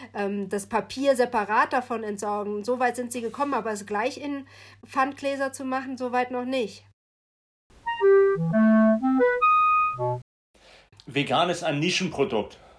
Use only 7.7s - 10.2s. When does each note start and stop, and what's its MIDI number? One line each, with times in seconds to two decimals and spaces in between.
7.86 8.01 82
8.01 8.32 67
8.36 8.48 52
8.52 8.94 57
9.02 9.17 60
9.19 9.34 71
9.42 9.90 87
9.95 10.15 47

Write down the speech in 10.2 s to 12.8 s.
Vegan ist ein Nischenprodukt.